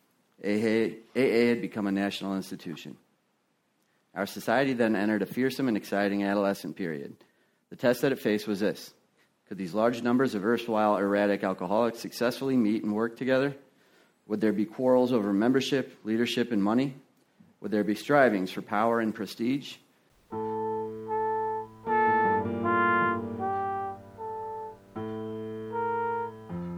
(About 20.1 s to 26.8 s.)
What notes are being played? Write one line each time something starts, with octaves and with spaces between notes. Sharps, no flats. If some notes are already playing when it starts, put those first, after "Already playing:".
A2 A3 A4
A4
A#2 A#3 A4
A2 A3
G2 G3
A#2 A#3
A2 A3 F4
G2 G3
G4
A4
A2 A3
A#4
F2 F3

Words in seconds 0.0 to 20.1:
AA, AA had become a national institution. Our society then entered a fearsome and exciting adolescent period. The test that it faced was this Could these large numbers of erstwhile erratic alcoholics successfully meet and work together? Would there be quarrels over membership, leadership, and money? Would there be strivings for power and prestige?